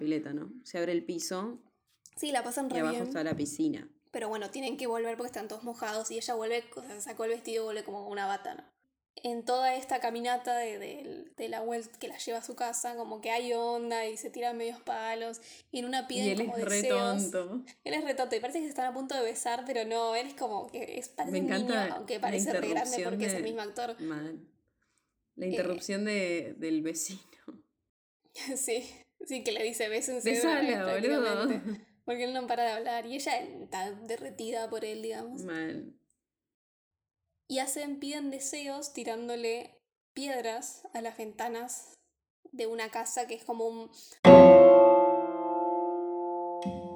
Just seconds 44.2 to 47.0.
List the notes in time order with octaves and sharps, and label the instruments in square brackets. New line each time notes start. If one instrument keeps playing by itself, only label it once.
[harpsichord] C3 F#3 [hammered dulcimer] F3 C5 E5 [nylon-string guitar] E4 C#5